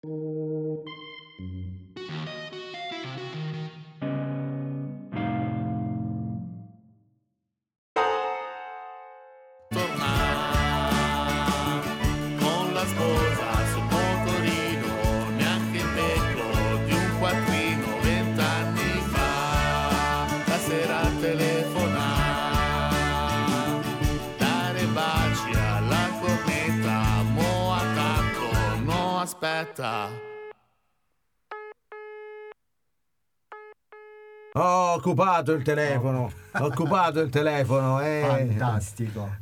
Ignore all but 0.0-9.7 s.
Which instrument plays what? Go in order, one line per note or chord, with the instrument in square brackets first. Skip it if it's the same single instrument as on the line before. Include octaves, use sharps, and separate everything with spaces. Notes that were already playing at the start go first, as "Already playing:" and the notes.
[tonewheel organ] D#3
C6
F#2
[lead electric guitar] F#4
D#2
D#5
F#4
F5
E4
C3
F#4
D#3
D#3
[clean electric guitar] C#3 G3 B3 C#4 D#5
F2 A2 C3 G3 D#4 F5
[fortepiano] A4 C5 F#5 G#5 A#5 D#6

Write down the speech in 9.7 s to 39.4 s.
tornare aspetta Ho occupato il telefono, ho occupato il telefono. Eh, Fantastico.